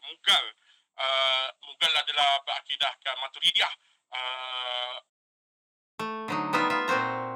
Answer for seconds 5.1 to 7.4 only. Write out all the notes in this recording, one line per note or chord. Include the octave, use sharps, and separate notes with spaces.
A3
D3 F#3 D#4
G3 B3 D#4 F4 E5
F4 E5
A#2 C4 F#4 C5 A#5